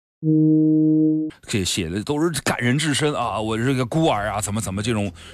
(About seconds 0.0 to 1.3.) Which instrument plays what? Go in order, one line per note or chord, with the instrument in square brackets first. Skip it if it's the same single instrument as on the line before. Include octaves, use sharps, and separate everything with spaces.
[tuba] D#3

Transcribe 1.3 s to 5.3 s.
这写的都是感人至深啊，我这个孤儿啊，怎么怎么这种